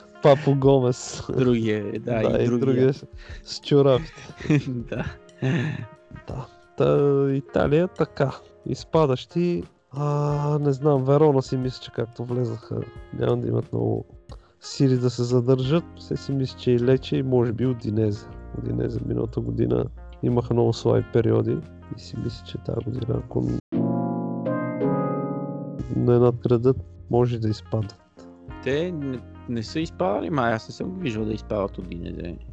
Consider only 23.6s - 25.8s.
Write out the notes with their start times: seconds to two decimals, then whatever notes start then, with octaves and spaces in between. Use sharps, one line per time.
23.72 B2 F3 A#3 C#4 E4
24.45 C3 D4 C5 D#5
24.81 D3 F#3 C4 C#4 G#4 B4